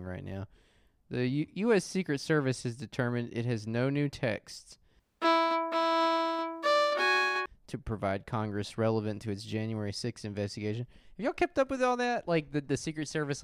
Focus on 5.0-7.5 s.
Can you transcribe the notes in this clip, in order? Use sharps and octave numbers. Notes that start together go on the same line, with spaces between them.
E4
E4
D5
F#4 G#5